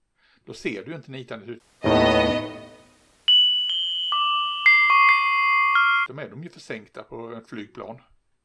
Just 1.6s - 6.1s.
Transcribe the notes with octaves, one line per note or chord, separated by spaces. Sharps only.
D#2 A2 D#3 B3 D#5
F#7
G7
D6
C7
C#6
C7
F6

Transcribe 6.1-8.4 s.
De är de ju försänkta på ett flygplan.